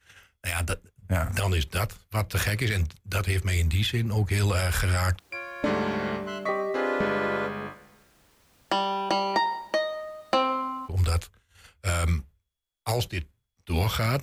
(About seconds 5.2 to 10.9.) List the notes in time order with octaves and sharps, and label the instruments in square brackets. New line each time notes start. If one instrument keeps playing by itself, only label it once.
[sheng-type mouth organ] F4 C#5 [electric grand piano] D7
[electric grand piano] D2 G#2 A3 [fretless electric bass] G3 D4
[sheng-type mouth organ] E5 C6 F#6
[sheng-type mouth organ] C4 [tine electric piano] G4 D#5 [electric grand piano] C#6 B6
[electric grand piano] C4 G#4 [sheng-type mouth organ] D4 F4 B4
[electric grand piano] G1 [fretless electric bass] G#3
[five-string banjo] G3
G3
A#5
D#5
C4